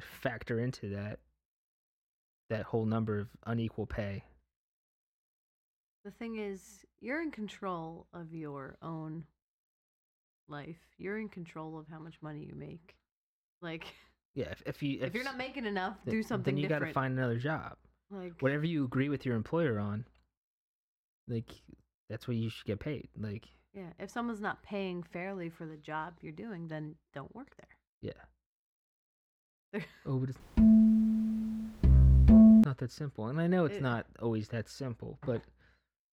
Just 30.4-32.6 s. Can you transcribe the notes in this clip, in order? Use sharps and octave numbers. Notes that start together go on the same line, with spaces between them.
A3
C2
A3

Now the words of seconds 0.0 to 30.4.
factor into that that whole number of unequal pay. The thing is, you're in control of your own life. You're in control of how much money you make. Like, Yeah, if, if you if, you're not making enough, do something then you got to find another job. like, Whatever you agree with your employer on, like that's what you should get paid. Like, yeah, if someone's not paying fairly for the job you're doing, then don't work there. yeah. oh, but it's